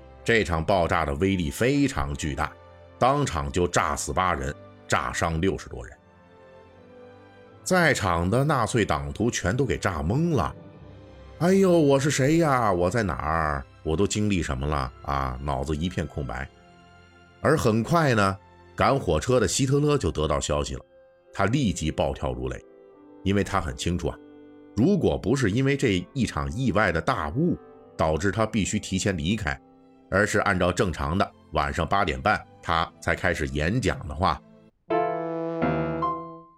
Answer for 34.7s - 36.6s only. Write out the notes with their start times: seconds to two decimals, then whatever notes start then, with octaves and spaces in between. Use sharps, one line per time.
34.90 E3 E4 F4 A4
35.62 D#2
36.02 C6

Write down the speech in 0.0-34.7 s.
这场爆炸的威力非常巨大，当场就炸死八人。炸伤六十多人，在场的纳粹党徒全都给炸懵了。哎呦，我是谁呀？我在哪儿？我都经历什么了啊？脑子一片空白。而很快呢，赶火车的希特勒就得到消息了，他立即暴跳如雷，因为他很清楚啊，如果不是因为这一场意外的大雾导致他必须提前离开，而是按照正常的晚上八点半他才开始演讲的话。